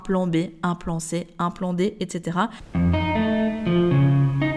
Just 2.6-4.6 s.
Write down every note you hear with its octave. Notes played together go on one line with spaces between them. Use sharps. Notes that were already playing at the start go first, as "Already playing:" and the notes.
F2
D#4
A3
F3
C#3
D#4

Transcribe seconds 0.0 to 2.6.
plan B, un plan C, un plan D, etc.